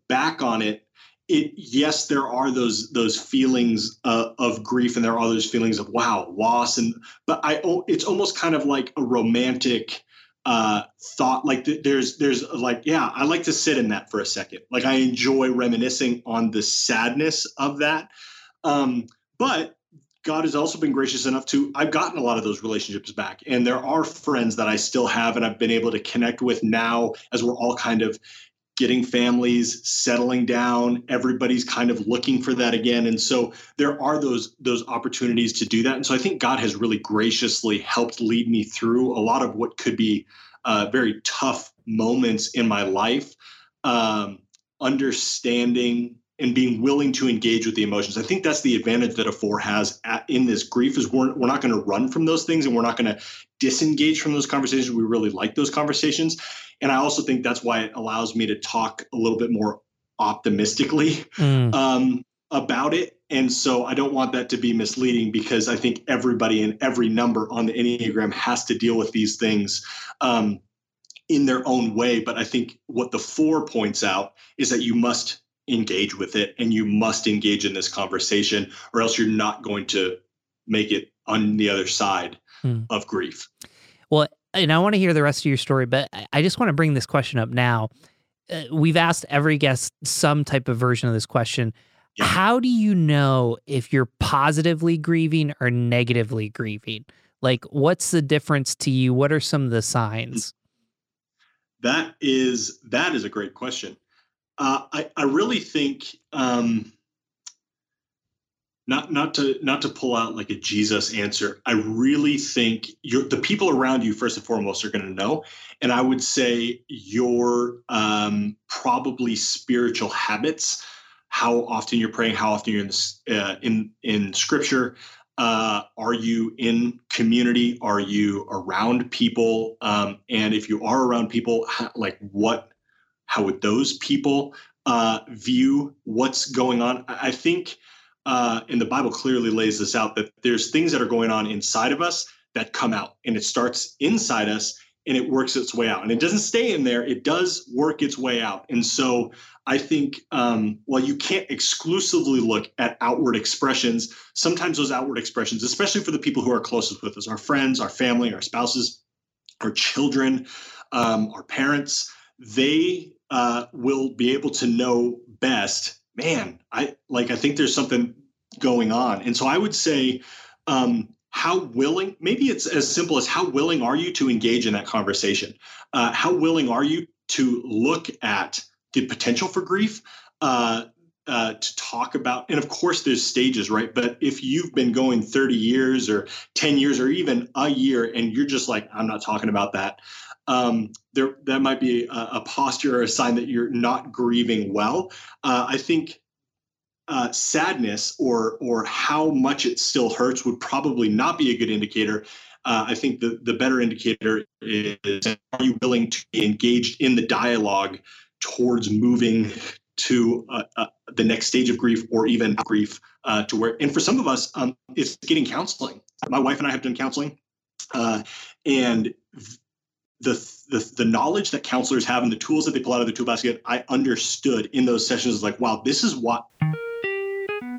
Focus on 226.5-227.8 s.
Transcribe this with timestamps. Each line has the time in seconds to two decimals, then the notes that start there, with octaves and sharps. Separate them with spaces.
226.62 D#3
226.73 A#4
227.04 G4
227.49 G#4
227.61 B3